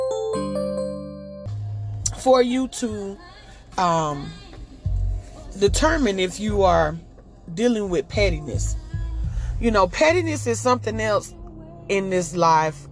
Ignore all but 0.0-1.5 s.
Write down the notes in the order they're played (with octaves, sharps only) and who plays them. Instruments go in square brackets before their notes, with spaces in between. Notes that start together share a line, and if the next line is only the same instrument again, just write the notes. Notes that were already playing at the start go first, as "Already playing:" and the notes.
Already playing: [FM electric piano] C2 C3 C5 G5
A4
D2 D3 G3 D4 C5
D5
C5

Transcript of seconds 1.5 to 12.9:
for you to um, determine if you are dealing with pettiness. You know, pettiness is something else in this life.